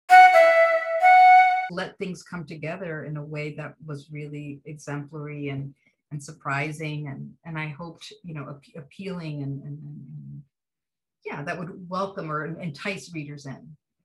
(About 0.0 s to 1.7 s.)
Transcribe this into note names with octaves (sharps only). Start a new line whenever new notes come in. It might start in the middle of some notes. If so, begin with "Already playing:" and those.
F#5
E5
F#5